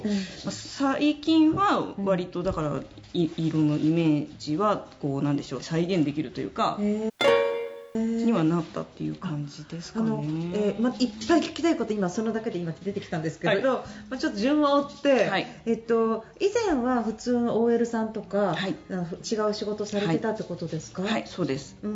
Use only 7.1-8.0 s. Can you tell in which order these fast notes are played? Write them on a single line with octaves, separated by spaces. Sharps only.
F5 C#5 A#4